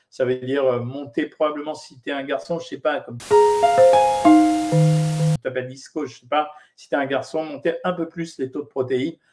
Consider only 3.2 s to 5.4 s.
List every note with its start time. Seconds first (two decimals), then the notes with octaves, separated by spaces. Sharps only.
3.31 G#4 A#5
3.63 F5
3.78 C5
3.93 G#5
4.25 D#4 F5
4.72 D#3
5.20 D#3